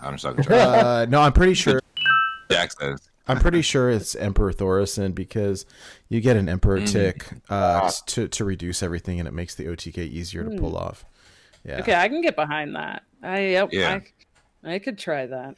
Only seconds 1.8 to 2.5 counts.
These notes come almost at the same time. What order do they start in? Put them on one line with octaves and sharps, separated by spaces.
F#7 E7 G6 E6